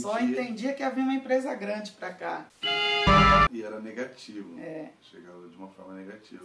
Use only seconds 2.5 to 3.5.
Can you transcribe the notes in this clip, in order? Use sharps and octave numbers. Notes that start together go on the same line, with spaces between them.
G#4 F5 F#7
G#1 G3 D5 B5 D6 E6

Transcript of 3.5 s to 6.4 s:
E era negativo. É. Chegava de uma forma negativa.